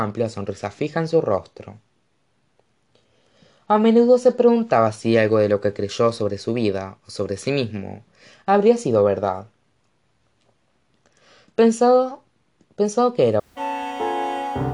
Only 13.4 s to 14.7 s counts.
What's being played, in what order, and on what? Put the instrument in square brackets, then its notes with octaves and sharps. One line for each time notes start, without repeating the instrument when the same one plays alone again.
[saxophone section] B3 C#4 [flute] A5
[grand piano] F4 A4 A#5 [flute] G#5
[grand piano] C2 D3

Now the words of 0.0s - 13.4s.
amplia sonrisa fija en su rostro. A menudo se preguntaba si algo de lo que creyó sobre su vida o sobre sí mismo habría sido verdad. Pensó, pensó que era